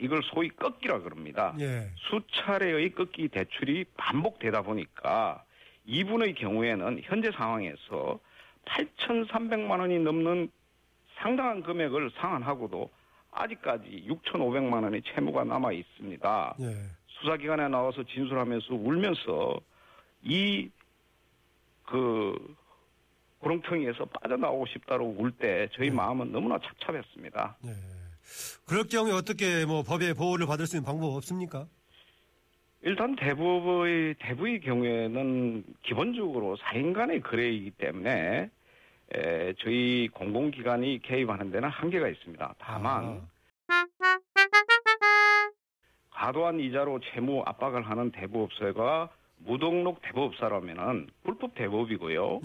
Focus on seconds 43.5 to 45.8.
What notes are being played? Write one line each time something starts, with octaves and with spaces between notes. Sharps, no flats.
F4
F#4
G4
G#4
A#4
A4
G#4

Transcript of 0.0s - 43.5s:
이걸 소위 꺾기라 그럽니다. 예. 수차례의 꺾기 대출이 반복되다 보니까 이분의 경우에는 현재 상황에서 8,300만 원이 넘는 상당한 금액을 상환하고도 아직까지 6,500만 원의 채무가 남아 있습니다. 예. 수사기관에 나와서 진술하면서 울면서 이그 구렁텅이에서 빠져나오고 싶다고 울 때 저희 마음은 너무나 착잡했습니다. 예. 그럴 경우에 어떻게 뭐 법의 보호를 받을 수 있는 방법 없습니까? 일단 대부의 대부의 경우에는 기본적으로 사인 간의 거래이기 때문에 에, 저희 공공기관이 개입하는 데는 한계가 있습니다. 다만 아.